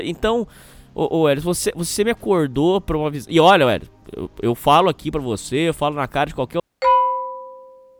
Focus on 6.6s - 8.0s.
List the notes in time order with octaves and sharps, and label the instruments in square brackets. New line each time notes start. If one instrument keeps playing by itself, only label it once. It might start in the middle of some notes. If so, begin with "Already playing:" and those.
[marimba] C5 B5